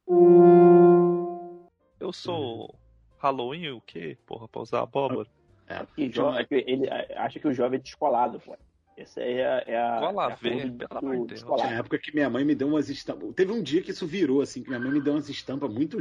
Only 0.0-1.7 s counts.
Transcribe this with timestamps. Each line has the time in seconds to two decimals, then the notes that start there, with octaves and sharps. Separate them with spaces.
0.10 F3 F#3 F4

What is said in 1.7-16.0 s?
eu sou Halloween o quê? Porra, pra usar abóbora. É, Que jo- é que ele acha que o jovem é descolado, pô. Essa aí é, é a. Gola é a V, forma pelo amor de Deus. Descolado. época que minha mãe me deu umas estampas. Teve um dia que isso virou, assim, que minha mãe me deu umas estampas muito